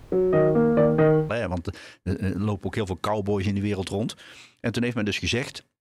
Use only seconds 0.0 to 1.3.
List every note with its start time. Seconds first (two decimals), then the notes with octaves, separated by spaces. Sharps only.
0.12 F#3
0.33 D#3 D#5
0.55 A#3
0.77 D#3 D5
0.98 D#3 D#5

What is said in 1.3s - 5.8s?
Hè, want er lopen ook heel veel cowboys in de wereld rond. En toen heeft men dus gezegd